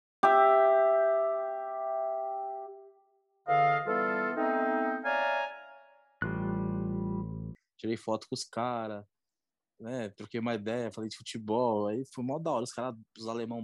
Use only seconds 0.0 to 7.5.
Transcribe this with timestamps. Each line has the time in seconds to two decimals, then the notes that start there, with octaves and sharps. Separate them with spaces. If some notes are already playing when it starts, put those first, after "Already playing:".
0.23 G4 E5
3.47 E2 D3 A4 D#5 F5
3.86 E3 G3 B3 F4 A4
4.36 A3 B3 C4 D#4
5.04 C#5 D5 E5 F5 G#5 A#5
6.22 A1 G3 F4 F#6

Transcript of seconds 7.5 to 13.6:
tirei foto com os caras, né? Troquei uma ideia, falei de futebol, aí foi mó da hora, os caras, os alemão